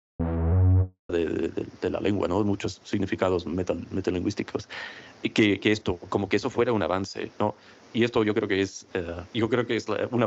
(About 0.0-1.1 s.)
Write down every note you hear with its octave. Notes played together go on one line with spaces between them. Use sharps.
E2
F#2